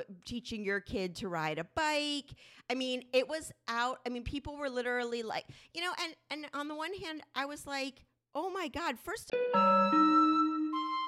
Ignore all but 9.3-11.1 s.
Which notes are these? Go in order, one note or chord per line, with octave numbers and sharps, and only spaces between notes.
B4
G3 C#5 A#5 E6
D#4
C6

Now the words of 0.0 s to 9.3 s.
teaching your kid to ride a bike? I mean, it was out. I mean, people were literally like, you know, and and on the one hand, I was like, "Oh my god, first